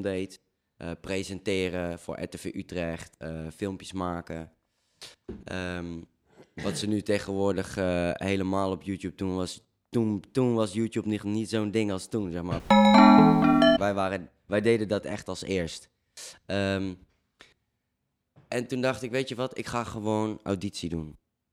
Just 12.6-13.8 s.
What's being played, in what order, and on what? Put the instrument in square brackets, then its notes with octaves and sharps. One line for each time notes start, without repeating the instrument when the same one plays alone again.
[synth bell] G#3 G#5
G#5
B3 D4 A5
E3
B3 D4
E5